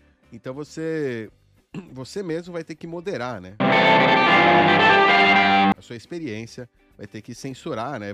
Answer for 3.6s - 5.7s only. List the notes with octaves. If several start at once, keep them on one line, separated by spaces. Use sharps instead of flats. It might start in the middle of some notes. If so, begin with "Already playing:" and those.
Already playing: E2 C3 G3
A4
G4
A4
G4
G2 E3 F4
G4
A4
G4
G2 E3 G3 F5
G5